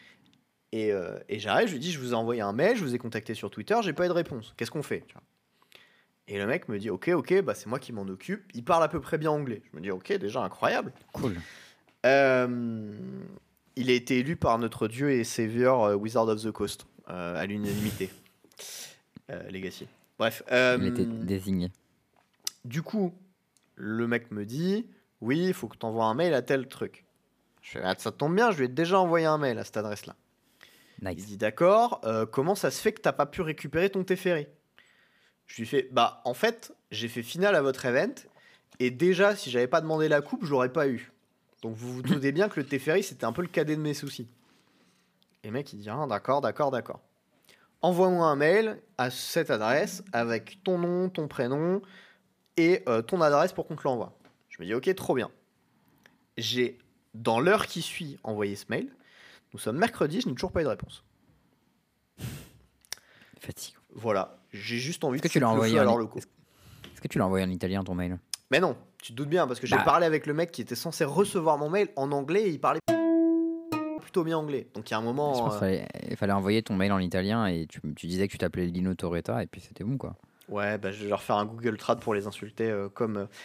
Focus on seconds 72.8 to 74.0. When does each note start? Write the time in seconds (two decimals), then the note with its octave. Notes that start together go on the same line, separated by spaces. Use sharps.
72.88 E4
73.72 D#4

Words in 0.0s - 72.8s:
Et, euh, et j'arrive, je lui dis je vous ai envoyé un mail, je vous ai contacté sur Twitter, j'ai pas eu de réponse. Qu'est-ce qu'on fait tu vois? Et le mec me dit ok ok bah c'est moi qui m'en occupe. Il parle à peu près bien anglais. Je me dis ok déjà incroyable. Cool. Euh, il a été élu par notre dieu et savior Wizard of the Coast à l'unanimité. Euh, Legacy. Bref. euh, Il était désigné. du coup, le mec me dit Oui, il faut que tu envoies un mail à tel truc. Je fais Ah, Ça tombe bien, je lui ai déjà envoyé un mail à cette adresse-là. Il Nice. dit D'accord, euh, comment ça se fait que t'as pas pu récupérer ton Teferi Je lui fais Bah, en fait, j'ai fait finale à votre event, et déjà, si j'avais pas demandé la coupe, je l'aurais pas eu. Donc vous vous doutez bien que le Teferi, c'était un peu le cadet de mes soucis. Et le mec, il dit Ah, d'accord, d'accord, d'accord. Envoie-moi un mail à cette adresse avec ton nom, ton prénom et euh, ton adresse pour qu'on te l'envoie. Je me dis Ok, trop bien. J'ai, dans l'heure qui suit, envoyé ce mail. Nous sommes mercredi, je n'ai toujours pas eu de réponse. Fatigant. Voilà, j'ai juste envie Est-ce que tu l'as le envoyé en i- locaux. Est-ce que tu l'as envoyé en italien ton mail? Mais non, tu te doutes bien, parce que j'ai Bah. parlé avec le mec qui était censé recevoir mon mail en anglais et il parlait